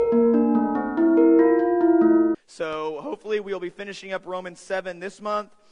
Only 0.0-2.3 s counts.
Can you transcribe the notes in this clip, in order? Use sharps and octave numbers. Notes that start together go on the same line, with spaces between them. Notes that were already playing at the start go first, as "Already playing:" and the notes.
Already playing: A#4
A#3
D4
A3
C4
E4
A#4
F4
F4
E4
A3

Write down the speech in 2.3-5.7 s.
So hopefully we'll be finishing up Romans 7 this month.